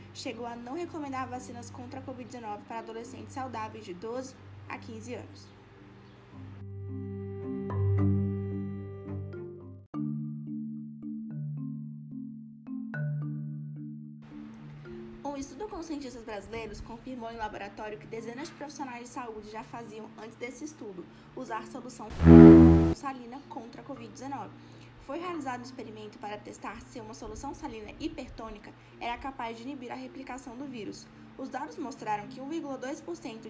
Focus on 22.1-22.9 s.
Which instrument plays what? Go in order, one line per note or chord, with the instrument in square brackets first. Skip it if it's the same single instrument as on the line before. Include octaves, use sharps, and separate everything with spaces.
[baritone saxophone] E2